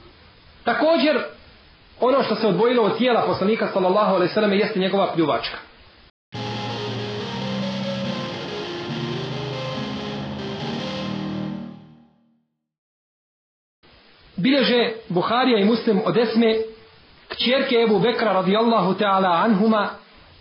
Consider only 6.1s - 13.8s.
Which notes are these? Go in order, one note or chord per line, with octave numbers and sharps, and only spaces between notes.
A#2 G#3 C4 G#4
A#4
G#4
A#4
G#4
G4
G#4
C3 G3 A#3 A#4
C5
C#5
C#5
C#3 F3 A#3 C5
G#4
A#4
G#4
F4
C3 D#3 A#3 F4
G4
G#4
C5
C#3 G#3 C4 G#4
G#4
G4
D#3 G3 A#3 G#4
A#4
C5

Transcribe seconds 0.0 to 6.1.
Također, ono što se odvojilo od tijela poslanika sallallahu alaihi sallam jeste njegova pljuvačka.